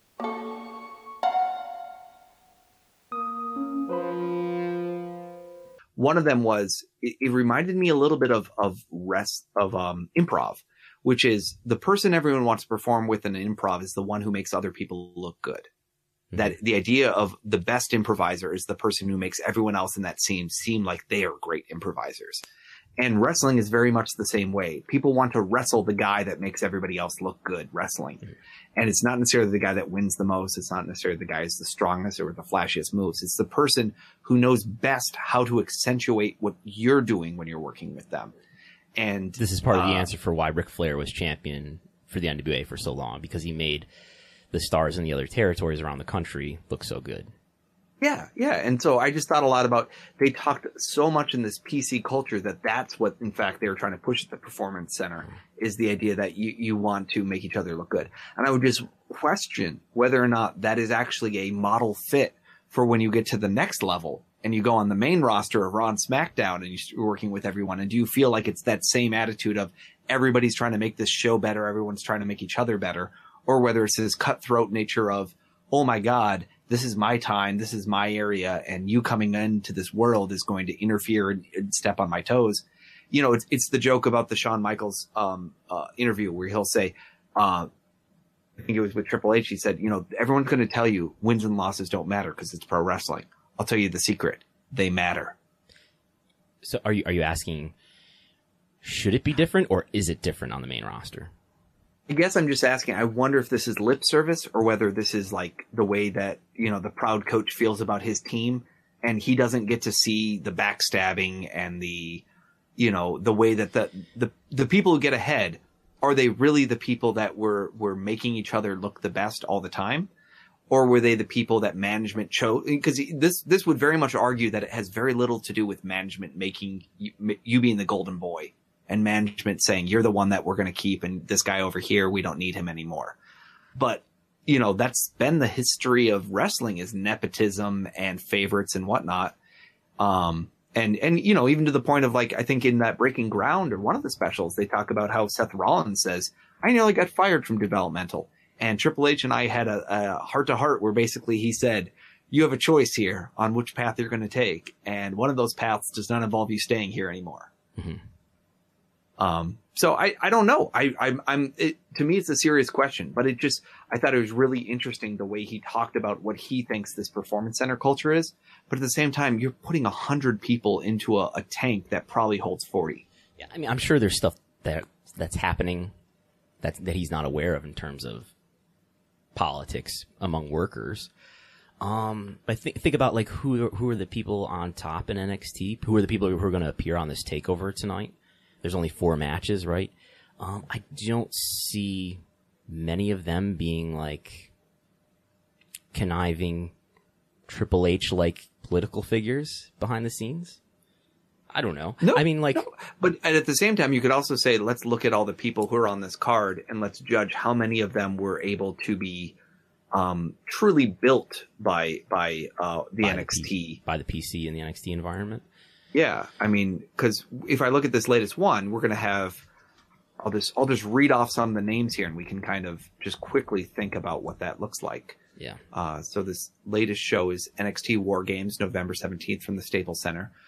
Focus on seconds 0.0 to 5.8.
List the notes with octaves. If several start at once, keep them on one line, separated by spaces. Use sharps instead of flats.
A#3 A4 C#6
F5 F#5
A#3 D#6
C#4
F3 B4 C5 B5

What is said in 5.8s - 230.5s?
One of them was it, it reminded me a little bit of of rest of um, improv, which is the person everyone wants to perform with in an improv is the one who makes other people look good. That the idea of the best improviser is the person who makes everyone else in that scene seem like they are great improvisers. And wrestling is very much the same way. People want to wrestle the guy that makes everybody else look good wrestling. And it's not necessarily the guy that wins the most. It's not necessarily the guy who's the strongest or with the flashiest moves. It's the person who knows best how to accentuate what you're doing when you're working with them. And This is part of the uh, answer for why Ric Flair was champion for the NWA for so long because he made the stars in the other territories around the country look so good. Yeah, yeah. And so I just thought a lot about, they talked so much in this PC culture that that's what, in fact, they were trying to push at the performance center is the idea that you, you want to make each other look good. And I would just question whether or not that is actually a model fit for when you get to the next level and you go on the main roster of Raw and SmackDown and you're working with everyone. And do you feel like it's that same attitude of everybody's trying to make this show better, everyone's trying to make each other better, or whether it's this cutthroat nature of, oh my God, this is my time, this is my area, and you coming into this world is going to interfere and, and step on my toes. You know, it's it's the joke about the Shawn Michaels um, uh, interview where he'll say, uh, I think it was with Triple H. He said, you know, everyone's going to tell you wins and losses don't matter because it's pro wrestling. I'll tell you the secret: they matter. So are you are you asking should it be different or is it different on the main roster? I guess I'm just asking. I wonder if this is lip service or whether this is like the way that, you know, the proud coach feels about his team and he doesn't get to see the backstabbing and the, you know, the way that the, the, the people who get ahead, are they really the people that were, were making each other look the best all the time? Or were they the people that management chose? Because this, this would very much argue that it has very little to do with management making you, you being the golden boy and management saying you're the one that we're going to keep and this guy over here we don't need him anymore. But you know that's been the history of wrestling is nepotism and favorites and whatnot. Um and and you know even to the point of like i think in that breaking ground or one of the specials they talk about how seth rollins says i nearly got fired from developmental. And triple h and i had a heart to heart where basically he said you have a choice here on which path you're going to take and one of those paths does not involve you staying here anymore um, so I, I don't know. I, I'm, I'm, it, to me, it's a serious question, but it just, I thought it was really interesting the way he talked about what he thinks this performance center culture is. But at the same time, you're putting a hundred people into a, a tank that probably holds 40. Yeah, I mean, I'm sure there's stuff that that's happening that that he's not aware of in terms of politics among workers. Um, but think think about like who who are the people on top in NXT? Who are the people who are going to appear on this takeover tonight? There's only four matches, right? Um, I don't see many of them being like conniving Triple H like political figures behind the scenes. I don't know. No, I mean, like, no. but at the same time, you could also say, let's look at all the people who are on this card and let's judge how many of them were able to be, um, truly built by by uh, the By NXT. P- by the PC and the NXT environment. Yeah, I mean, because if I look at this latest one, we're going to have. I'll just I'll just read off some of the names here, and we can kind of just quickly think about what that looks like. Yeah. Uh, so this latest show is NXT War Games, November seventeenth from the Staples Center.